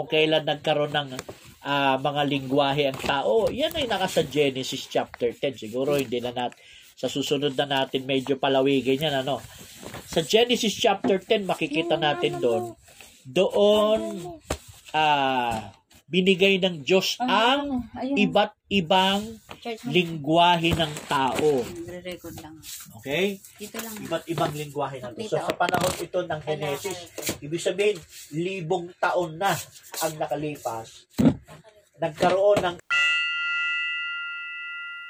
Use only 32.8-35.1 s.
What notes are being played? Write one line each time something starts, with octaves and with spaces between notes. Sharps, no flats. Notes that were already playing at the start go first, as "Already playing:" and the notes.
F6 B6 E7 F7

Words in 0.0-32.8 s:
kailan nagkaroon ng ah, mga lingwahe ang tao? Yan ay naka sa Genesis chapter 10. Siguro hindi na natin sa susunod na natin medyo palawigin yan ano. Sa Genesis chapter 10 makikita natin doon doon ah binigay ng Diyos ang Ayun. iba't ibang lingwahe ng tao. Nagre-record lang. Okay? Dito lang. Iba't ibang lingwahe ng Diyos. So sa panahon ito ng Genesis, ibig sabihin, libong taon na ang nakalipas, nagkaroon ng